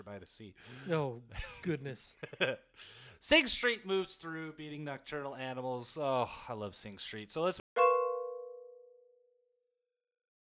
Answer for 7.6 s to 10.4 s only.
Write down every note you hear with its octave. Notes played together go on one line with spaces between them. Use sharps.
A#4 B4 F5 C6 C#6 E7